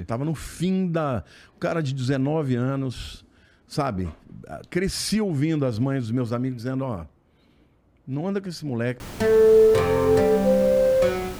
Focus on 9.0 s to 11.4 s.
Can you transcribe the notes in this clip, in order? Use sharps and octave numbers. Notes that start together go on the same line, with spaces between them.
A3 A4
F2 C3
G3
C5
F#3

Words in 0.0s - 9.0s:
Tava no fim da. O cara de 19 anos, sabe? Cresci ouvindo as mães dos meus amigos dizendo: ó, não anda com esse moleque